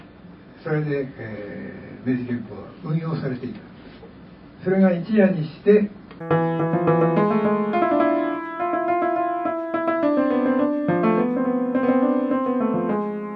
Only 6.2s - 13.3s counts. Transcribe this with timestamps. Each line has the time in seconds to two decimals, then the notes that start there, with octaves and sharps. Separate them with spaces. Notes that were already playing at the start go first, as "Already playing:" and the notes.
Already playing: E3
6.31 E3
6.60 E3
6.73 F3
6.87 E3
7.01 E3
7.16 G#3
7.30 A3
7.45 G#3
7.73 F4
7.82 E4
7.91 D4
8.00 E4
8.60 F4
8.73 E4
8.88 F4
9.02 E4
9.16 F4
9.45 E4
9.74 E4
9.88 E4
10.03 D4
10.17 C4
10.30 B3
10.46 C4
10.59 D4
10.88 F3
11.03 A3
11.18 B3
11.36 C4
11.45 B3
11.75 C4
11.83 B3
11.88 C4
12.02 D4
12.31 C4
12.46 B3
12.60 A3
12.74 F3
12.89 G#3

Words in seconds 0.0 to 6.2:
それで、えー、明治憲法は運用されていた。それが一夜にして